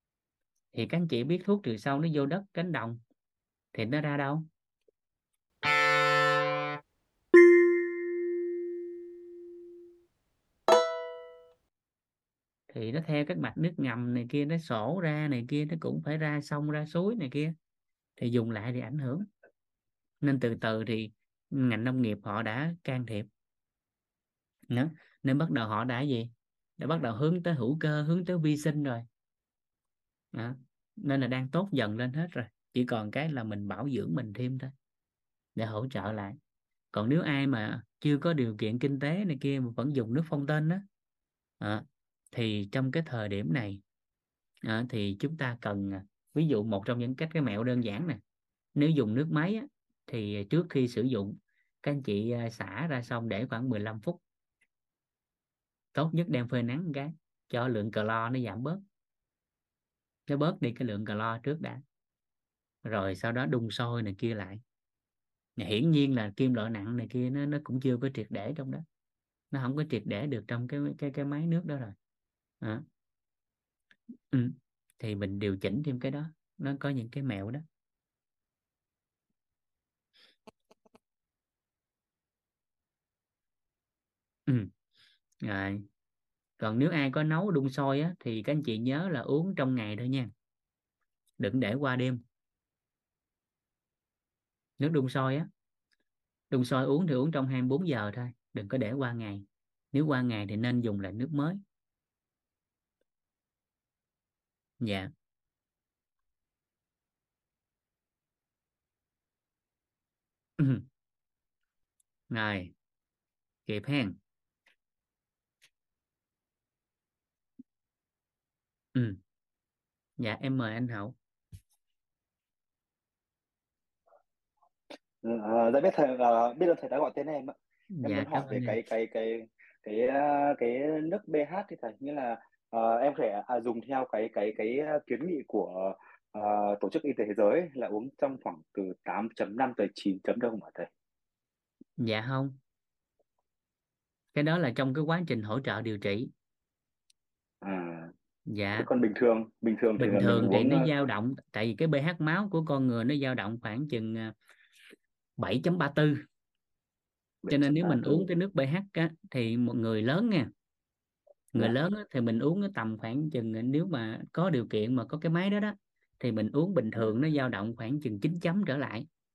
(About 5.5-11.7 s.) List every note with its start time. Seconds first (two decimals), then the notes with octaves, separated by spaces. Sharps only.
5.65 D3 A4 C5
7.34 F4 A6 A#6 C7
10.68 B4 E5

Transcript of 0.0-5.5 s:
Thì các anh chị biết thuốc trừ sâu nó vô đất cánh đồng thì nó ra đâu?